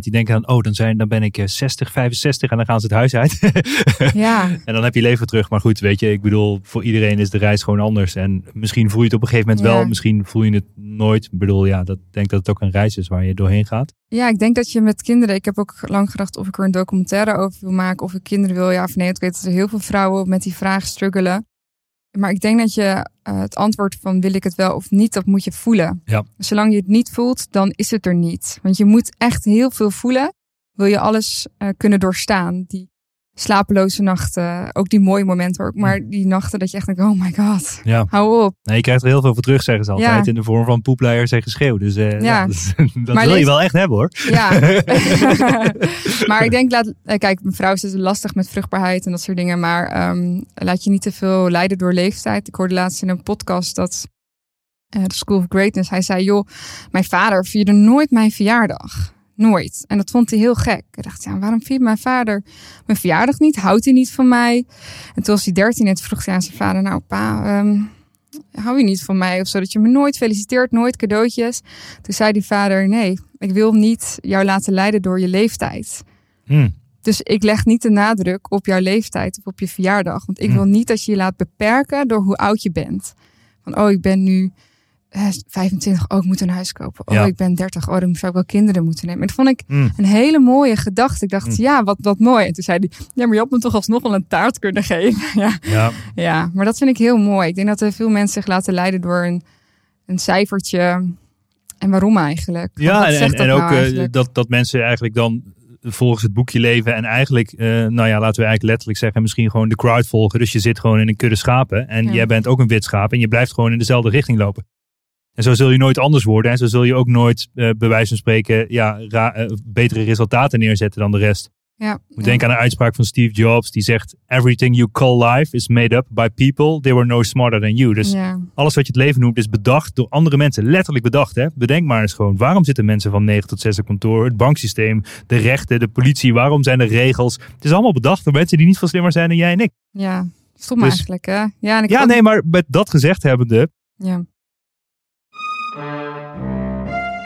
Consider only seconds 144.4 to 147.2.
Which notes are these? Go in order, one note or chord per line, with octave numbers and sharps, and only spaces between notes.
D#6
D3
C2
F5